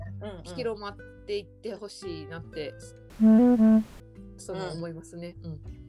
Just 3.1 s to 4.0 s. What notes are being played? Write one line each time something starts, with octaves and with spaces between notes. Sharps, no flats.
A3
B3
A3